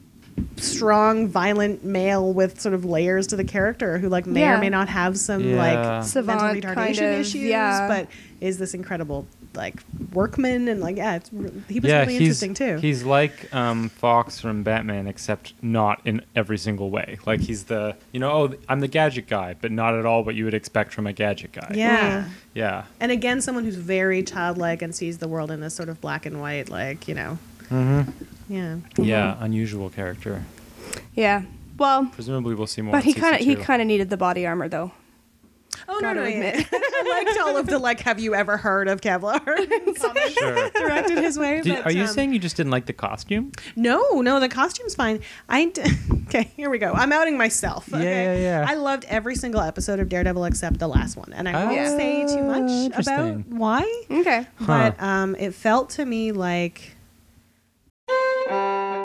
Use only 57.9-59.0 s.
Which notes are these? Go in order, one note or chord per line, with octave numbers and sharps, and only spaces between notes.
C5
G3